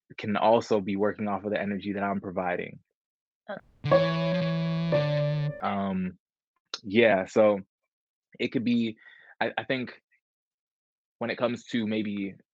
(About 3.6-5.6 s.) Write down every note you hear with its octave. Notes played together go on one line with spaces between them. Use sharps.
D3
E3 C#5
F3
E3
D3 D5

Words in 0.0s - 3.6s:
can also be working off of the energy that I'm providing. Okay.